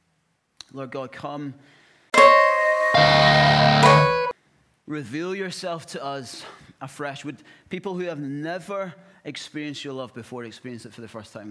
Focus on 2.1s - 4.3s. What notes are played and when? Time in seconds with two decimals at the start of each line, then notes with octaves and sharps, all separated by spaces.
2.14 C5 C#5 D#5
2.95 D2 F5
3.83 B4 C#5